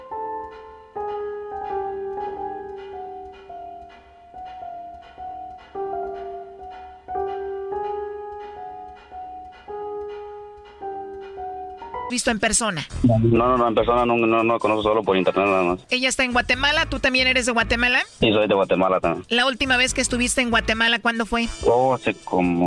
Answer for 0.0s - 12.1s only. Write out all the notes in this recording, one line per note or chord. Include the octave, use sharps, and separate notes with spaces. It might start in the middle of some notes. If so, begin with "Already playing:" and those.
Already playing: C5 C6
A4 A5
G#4 G#5
G5
G#5
G4 G5
G#4 G#5
G#4 G#5
G4 G5
F#5
F5
F#5
F5
F#5
G4 G5
F5
F5
F#5
F#5
G4 G5
G#4 G#5
F#5
F#5
G#4 G#5
G4 G5
F#5
A#5
B4 B5